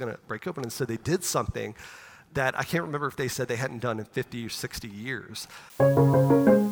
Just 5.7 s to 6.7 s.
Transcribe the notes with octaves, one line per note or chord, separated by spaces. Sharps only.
C#3 C#5
C#3 A#4
C#3 C5
C#4 A#4
G#3 C5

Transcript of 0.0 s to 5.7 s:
going to break open. And so they did something that I can't remember if they said they hadn't done in 50 or 60 years,